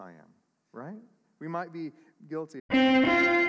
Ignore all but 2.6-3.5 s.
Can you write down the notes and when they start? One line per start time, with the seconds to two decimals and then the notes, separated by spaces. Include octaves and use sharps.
2.71 C4
3.07 F4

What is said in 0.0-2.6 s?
I am, right? We might be guilty